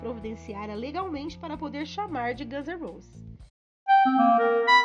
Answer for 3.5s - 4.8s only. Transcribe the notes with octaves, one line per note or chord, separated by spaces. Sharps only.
G5
C4
A#3
A#4
B5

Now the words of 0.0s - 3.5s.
providenciara legalmente para poder chamar de Guns N' Roses.